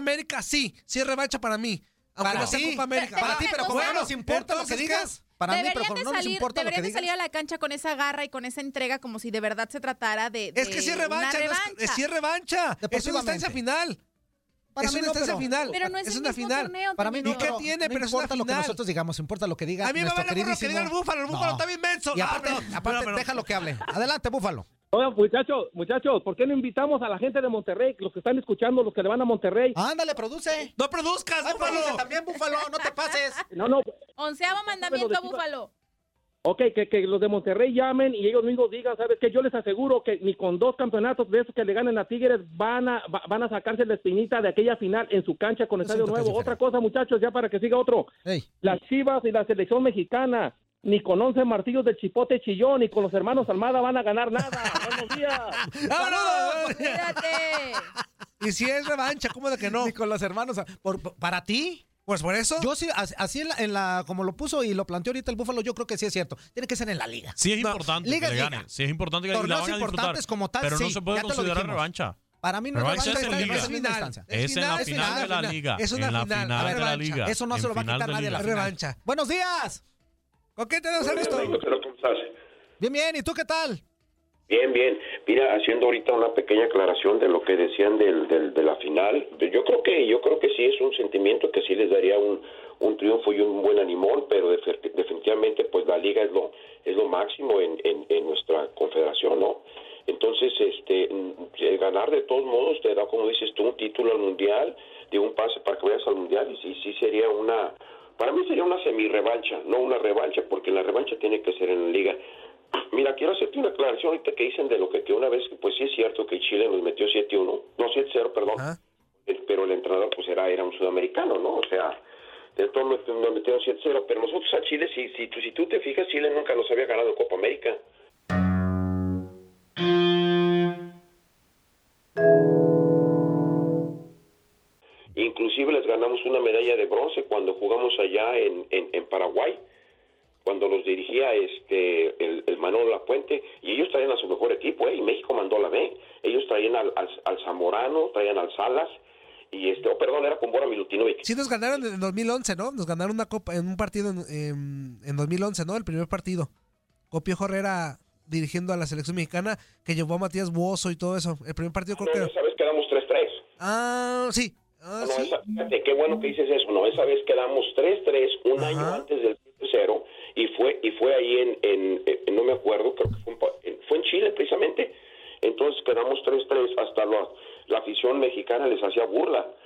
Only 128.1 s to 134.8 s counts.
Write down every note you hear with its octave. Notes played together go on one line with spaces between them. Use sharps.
F#2
F3
B2 D3 E3 G#4 E5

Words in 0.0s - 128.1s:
América, sí. Sí es revancha para mí. Aunque Para no sea ti, Copa América. Para ti, una pero como no nos importa lo que digas. Para mí, pero de no nos salir, importa lo que deberían de salir a la cancha con esa garra y con esa entrega como si de verdad se tratara de, Es que sí es una revancha. no es- revancha. sí es revancha. Es una instancia final. Para es mí una no, instancia pero- final. Pero no es, es el una mismo final. torneo. Para mí no, ¿Y qué pero tiene? no Pero es una importa lo que final. nosotros digamos, importa lo que diga A mí me vale gorro que diga el Búfalo. El Búfalo No. está bien menso. Y aparte, Ah, pero- aparte pero- pero- déjalo que hable. Adelante, Búfalo. Oigan, muchachos, muchachos, ¿por qué no invitamos a la gente de Monterrey, los que están escuchando, los que le van a Monterrey? Ándale, produce. No produzcas, Ay, Búfalo. produce también, Búfalo, no te pases. No, no, Onceavo mandamiento. Búfalo. Ok, que, que los de Monterrey llamen y ellos mismos digan, ¿sabes qué? Yo les aseguro que ni con dos campeonatos de esos que le ganen a Tigres van a, va- van a sacarse la espinita de aquella final en su cancha con Estadio es Nuevo. Otra cosa, muchachos, ya para que siga otro. Las Chivas y la selección mexicana, ni con 11 martillos del Chipote Chillón, ni con los hermanos Almada van a ganar nada. Buenos días. ¡Vámonos! Cuídate. Y si es revancha, ¿cómo de que no? Ni con los hermanos. Por- para ti, Pues por eso. yo sí, as- así en la, en la- como lo puso y lo planteó ahorita el Búfalo, yo creo que sí es cierto. Tiene que ser en la liga. Sí es No, importante liga que es le liga. gane. Sí es importante que la Torneos van a disfrutar. importantes como tal, pero no sí, se puede te considerar revancha. Para mí no es Revancha revancha, es en misma instancia. Es en la es final de la final. liga. Es una en la final, final de la liga. Eso no en se lo va a final quitar nadie a la final. Revancha. Buenos días. ¿Con qué gusto? Pero, ¿cómo estás? Bien, bien. ¿Y tú qué tal? Bien, bien. Mira, haciendo ahorita una pequeña aclaración de lo que decían del, del- de la final, yo creo que yo creo que sí es un sentimiento que sí les daría un, un triunfo y un buen animón, pero definitivamente pues la liga es lo es lo máximo en, en, nuestra confederación, ¿no? Entonces, este, mm, ganar de todos modos te da, como dices tú, un título al mundial, de un pase para que vayas al mundial y sí, sí sería una, para mí sería una semi-revancha, no una revancha, porque la revancha tiene que ser en la liga. Mira, quiero hacerte una aclaración ahorita que dicen de lo que, que una vez, pues sí es cierto que Chile nos metió 7-1, no 7-0, perdón, El- pero el entrenador pues era, era un sudamericano, ¿no? O sea, de todo nos, nos metieron 7-0, pero nosotros a Chile, si, si, tú- si tú te fijas, Chile nunca nos había ganado Copa América.